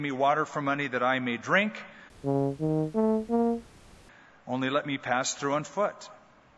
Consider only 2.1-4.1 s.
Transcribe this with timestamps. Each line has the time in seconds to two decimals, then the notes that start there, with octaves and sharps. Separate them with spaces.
2.24 C#3
2.60 D#3
2.95 A3
3.30 A#3